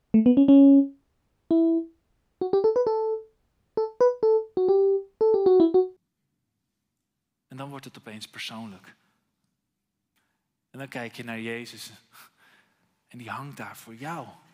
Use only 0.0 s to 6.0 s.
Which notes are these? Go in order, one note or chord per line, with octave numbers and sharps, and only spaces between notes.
A3
B3
C#4
C#4
E4
F#4
G4
A4
B4
A4
A4
B4
A4
F#4
G4
A4
G4
F#4
E4
F#4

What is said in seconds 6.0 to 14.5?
En dan wordt het opeens persoonlijk. En dan kijk je naar Jezus en die hangt daar voor jou,